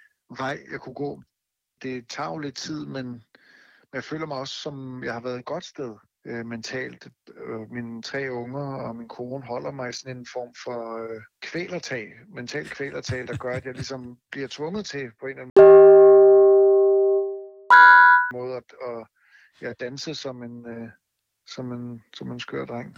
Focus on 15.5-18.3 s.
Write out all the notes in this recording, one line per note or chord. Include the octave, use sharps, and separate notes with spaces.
G4 D#5
B5 F6 F#6 G#6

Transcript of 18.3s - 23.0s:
måde at, at ja, danse som en, øh, som en, som en skør dreng.